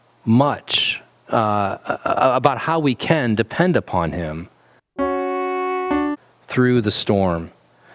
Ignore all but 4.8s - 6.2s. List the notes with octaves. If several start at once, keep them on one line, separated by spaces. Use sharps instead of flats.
C#4 F#4
D4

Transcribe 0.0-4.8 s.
much, uh, about how we can depend upon Him